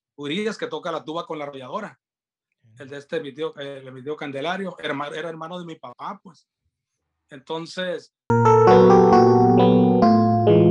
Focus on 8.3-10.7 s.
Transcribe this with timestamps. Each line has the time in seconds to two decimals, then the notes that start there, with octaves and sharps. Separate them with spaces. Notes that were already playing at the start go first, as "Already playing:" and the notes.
Already playing: A#2 A#4
8.45 A4
8.67 F#3 B3 F#4
8.90 G4
9.12 A#2 F#4
9.58 F#3 B3
10.02 A2 F4
10.47 E3 G#3